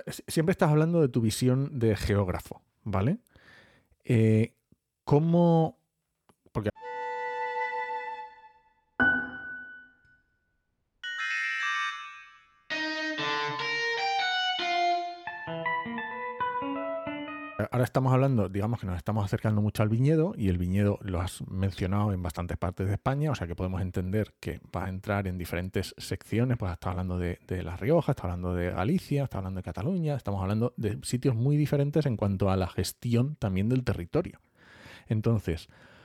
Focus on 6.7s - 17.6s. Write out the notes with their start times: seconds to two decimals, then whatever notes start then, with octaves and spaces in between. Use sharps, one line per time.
6.82 B4 A5
9.00 F#6
11.03 F#6 A#6 F#7
11.18 E6 G6 A6 A#6 C7 D#7
11.30 A#6 C7 C#7 D#7 E7
11.43 D7 E7
11.59 D6 G6 G#6 A#6 E7
11.75 D6 G#6 C#7
12.71 D#4
13.19 D3
13.60 A#4
13.99 G5
14.20 F#5
14.60 F4
15.27 A5
15.47 E3
15.66 B5
15.86 A#3
15.98 A5
16.11 B4
16.40 B4
16.62 C#4
16.76 E5
17.07 D4
17.28 D#5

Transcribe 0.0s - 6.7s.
siempre estás hablando de tu visión de geógrafo, ¿vale? Eh, ¿Cómo, porque